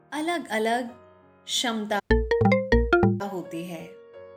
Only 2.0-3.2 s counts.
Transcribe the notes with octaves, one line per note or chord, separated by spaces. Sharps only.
A#1 A4
A#4
A2 G3
C5
A#1 A#4
F4
A2 G3